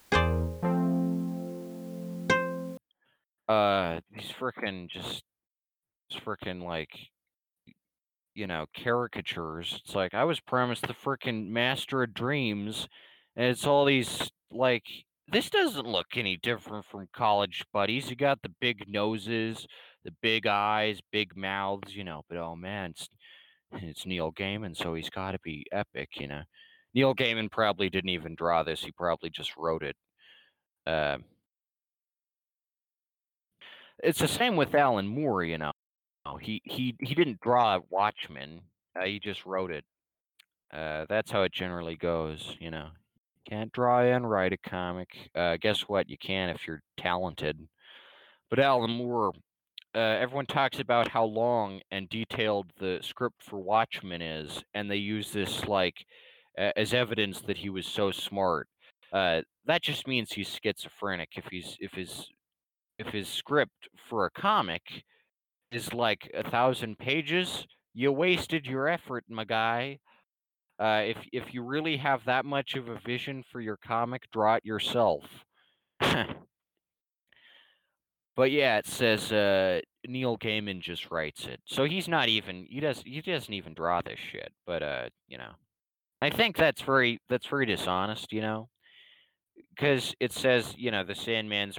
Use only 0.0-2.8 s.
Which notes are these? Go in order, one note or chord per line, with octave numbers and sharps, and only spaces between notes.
E2 G#4 A#4 C5 D5
F3 A3 C4
C5